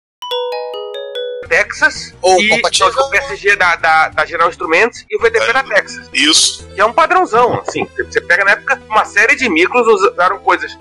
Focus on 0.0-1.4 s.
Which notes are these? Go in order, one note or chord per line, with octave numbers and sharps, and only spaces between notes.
B5
B4 A#5
D#5 G#5
G#4
C#5
B4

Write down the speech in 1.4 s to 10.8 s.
Texas Ou e compatível. o PSG da, da, da General Instruments e o VTP é, da Texas. Isso. Que é um padrãozão, assim. Você pega na época, uma série de micros usaram coisas